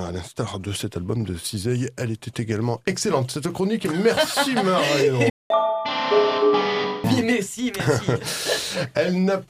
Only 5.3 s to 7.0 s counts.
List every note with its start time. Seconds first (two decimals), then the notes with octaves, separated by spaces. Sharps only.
5.50 E5 A5 D6
5.86 C4 D4
6.11 G#4 D#5 E5
6.41 D4 G#4
6.54 G3 B3 G#5